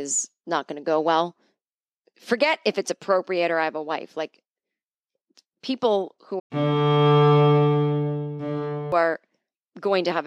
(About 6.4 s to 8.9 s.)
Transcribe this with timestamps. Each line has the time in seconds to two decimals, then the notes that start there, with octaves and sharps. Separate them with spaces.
6.53 D3
8.40 D3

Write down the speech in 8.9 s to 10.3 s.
are going to have